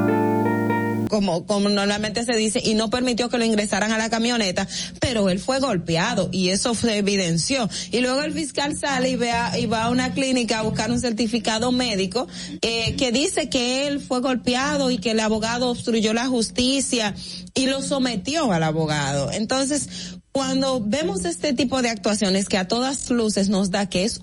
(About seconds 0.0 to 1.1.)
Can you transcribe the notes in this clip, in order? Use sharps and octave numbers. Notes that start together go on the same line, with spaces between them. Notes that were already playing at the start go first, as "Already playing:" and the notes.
Already playing: A2 G3 D4 F4
A4
A#4
A#4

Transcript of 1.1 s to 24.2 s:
como, como normalmente se dice, y no permitió que lo ingresaran a la camioneta, pero él fue golpeado y eso se evidenció. Y luego el fiscal sale y ve a- y va a una clínica a buscar un certificado médico, eh, que dice que él fue golpeado y que el abogado obstruyó la justicia y lo sometió al abogado. Entonces, cuando vemos este tipo de actuaciones que a todas luces nos da que es